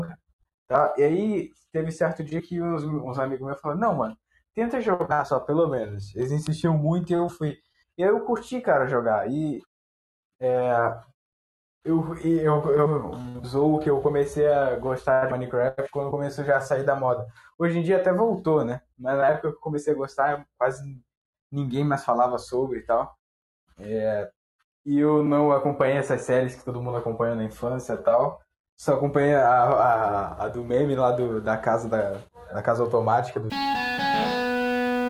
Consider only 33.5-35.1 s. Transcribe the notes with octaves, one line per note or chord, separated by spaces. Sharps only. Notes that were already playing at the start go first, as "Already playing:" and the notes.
C#4
B3
C#4
A3
B3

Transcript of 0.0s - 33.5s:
cara. Tá? E aí, teve certo dia que uns, amigos meus falaram, não, mano, tenta jogar só, pelo menos. Eles insistiam muito e eu fui. E aí eu curti, cara, jogar. E é, eu, eu, eu usou que eu comecei a gostar de Minecraft quando começou já a sair da moda. Hoje em dia até voltou, né? Mas na época que eu comecei a gostar, quase ninguém mais falava sobre e tal. É, e eu não acompanhei essas séries que todo mundo acompanha na infância e tal. Só acompanhei a, a, a do meme lá do, da casa da, da casa automática do